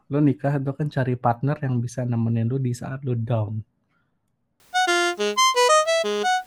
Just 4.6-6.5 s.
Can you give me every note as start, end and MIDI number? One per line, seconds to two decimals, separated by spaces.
4.74 4.84 78
4.87 5.10 65
5.19 5.30 56
5.37 5.49 84
5.56 5.68 71
5.69 5.80 75
5.87 6.02 76
6.04 6.21 56
6.23 6.36 78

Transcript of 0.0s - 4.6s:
Lo nikah itu kan cari partner yang bisa nemenin lu di saat lu down.